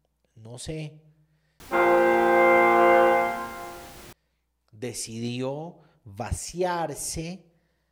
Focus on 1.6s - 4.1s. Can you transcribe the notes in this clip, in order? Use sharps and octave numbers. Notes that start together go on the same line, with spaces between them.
A#2 F3 C4 F4 G4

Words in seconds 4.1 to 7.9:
decidió vaciarse